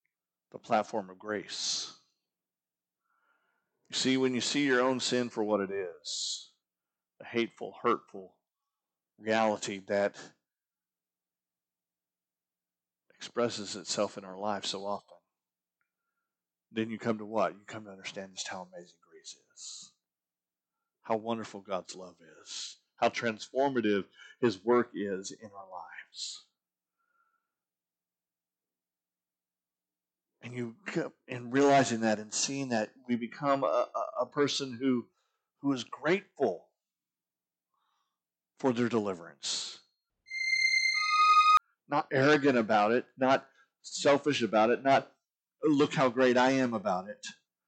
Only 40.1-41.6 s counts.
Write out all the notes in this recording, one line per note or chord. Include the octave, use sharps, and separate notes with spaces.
C7
D#6